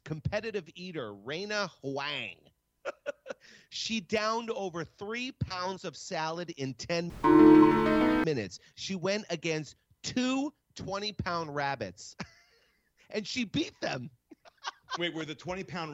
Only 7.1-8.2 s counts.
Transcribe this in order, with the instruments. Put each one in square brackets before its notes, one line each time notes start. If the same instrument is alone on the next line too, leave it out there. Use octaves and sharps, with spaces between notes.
[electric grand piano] D3 [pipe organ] D#4 F4
[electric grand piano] A3
A3
A3
D#4
B3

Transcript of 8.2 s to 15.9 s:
minutes. She went against two 20 pound rabbits and she beat them. Wait, were the twenty pound